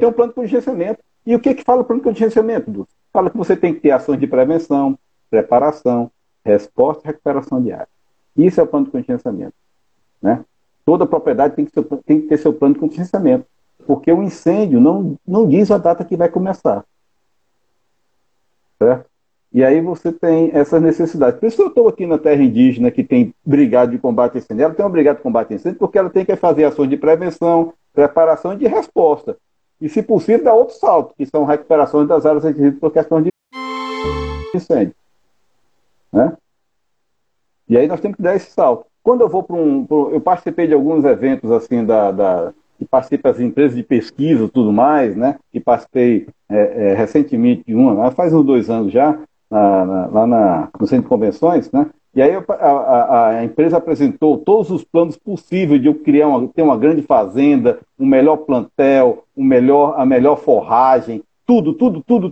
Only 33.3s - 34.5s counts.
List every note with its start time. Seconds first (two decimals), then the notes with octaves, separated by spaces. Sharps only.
33.54 C4 A4 C6 C#6
34.04 D2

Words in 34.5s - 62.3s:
incêndio. Né? E aí nós temos que dar esse salto. Quando eu vou para um. eu participei de alguns eventos assim da. da que participei das empresas de pesquisa e tudo mais, né? Que participei é, é, recentemente de uma, faz uns dois anos já, na, na, lá na, no centro de convenções, né? E aí a, a, a, empresa apresentou todos os planos possíveis de eu criar uma, ter uma grande fazenda, um melhor plantel, um melhor, a melhor forragem, tudo, tudo, tudo,